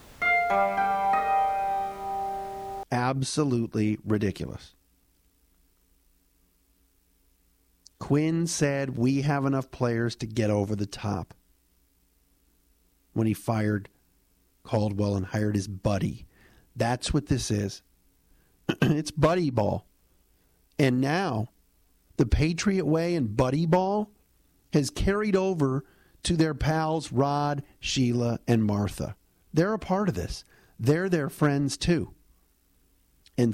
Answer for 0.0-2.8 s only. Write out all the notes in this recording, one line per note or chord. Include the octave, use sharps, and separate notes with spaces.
F5
G3
G5
D#5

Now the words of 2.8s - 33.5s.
absolutely ridiculous. Quinn said we have enough players to get over the top. When he fired Caldwell and hired his buddy. That's what this is. it's buddy ball. And now the Patriot way and buddy ball has carried over to their pals Rod, Sheila, and Martha. They're a part of this they're their friends too. And